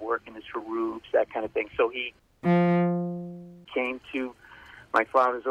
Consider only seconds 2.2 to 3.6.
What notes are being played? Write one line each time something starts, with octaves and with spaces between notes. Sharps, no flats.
F3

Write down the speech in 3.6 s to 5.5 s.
came to my father's